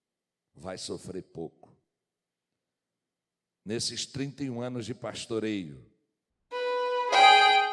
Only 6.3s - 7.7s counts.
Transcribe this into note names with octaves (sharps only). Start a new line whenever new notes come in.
B4
G#4 G5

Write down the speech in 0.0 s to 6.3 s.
vai sofrer pouco. Nesses 31 anos de pastoreio,